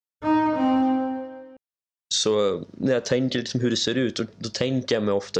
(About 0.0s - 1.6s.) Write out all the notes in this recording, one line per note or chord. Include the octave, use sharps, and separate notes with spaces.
D#4
C4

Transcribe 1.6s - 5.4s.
så när jag tänker liksom hur det ser ut, då, då tänker jag mig ofta